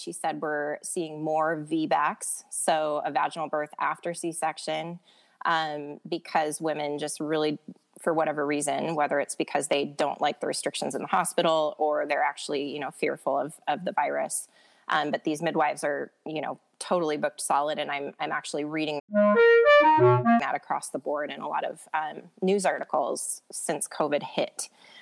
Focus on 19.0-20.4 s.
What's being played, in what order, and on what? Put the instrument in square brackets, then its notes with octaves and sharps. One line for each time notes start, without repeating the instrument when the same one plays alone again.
[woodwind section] G#3
A#4
D5
D#4
B2
A#3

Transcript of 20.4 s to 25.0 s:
that across the board in a lot of um, news articles since COVID hit.